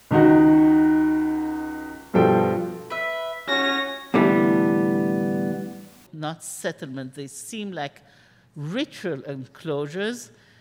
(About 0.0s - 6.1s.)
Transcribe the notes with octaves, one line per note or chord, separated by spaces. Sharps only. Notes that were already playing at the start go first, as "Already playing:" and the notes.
C#2 D#3 D#4 F#4
G2 B2 F3 A4 G5
B4 E5
C#4 F#4 C#5 A#6
A2 D3 E3 G3 B3